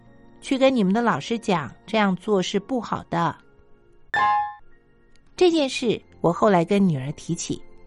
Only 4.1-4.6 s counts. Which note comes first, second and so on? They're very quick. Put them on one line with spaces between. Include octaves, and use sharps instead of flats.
A6 G#5 C6